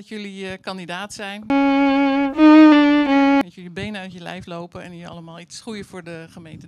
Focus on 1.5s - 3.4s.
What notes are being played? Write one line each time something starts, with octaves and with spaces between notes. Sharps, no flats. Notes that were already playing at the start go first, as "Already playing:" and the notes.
Already playing: C#4
D#4
D4
C#4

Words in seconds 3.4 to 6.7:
Dat jullie benen uit je lijf lopen en jullie allemaal iets goeds voor de gemeente